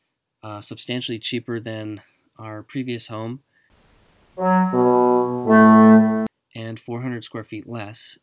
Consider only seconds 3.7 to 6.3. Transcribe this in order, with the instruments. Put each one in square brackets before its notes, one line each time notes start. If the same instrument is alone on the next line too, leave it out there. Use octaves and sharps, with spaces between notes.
[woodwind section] F#3
[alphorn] B2
[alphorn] A2 [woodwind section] A3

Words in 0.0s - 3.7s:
uh, substantially cheaper than our previous home